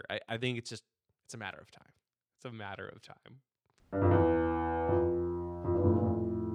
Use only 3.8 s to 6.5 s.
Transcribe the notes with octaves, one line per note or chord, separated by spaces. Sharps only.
G2
F2
E2
F2
F2
E2 G2
F2 A2
G2 A#2
F2 A2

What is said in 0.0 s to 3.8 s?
i, I think it's just it's a matter of time it's a matter of time